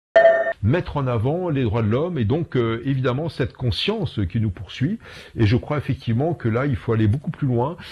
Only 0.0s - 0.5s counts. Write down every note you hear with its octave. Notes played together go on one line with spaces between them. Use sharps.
E5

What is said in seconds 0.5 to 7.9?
mettre en avant les droits de l'homme et donc euh, évidemment cette conscience qui nous poursuit. Et je crois effectivement que là, il faut aller beaucoup plus loin.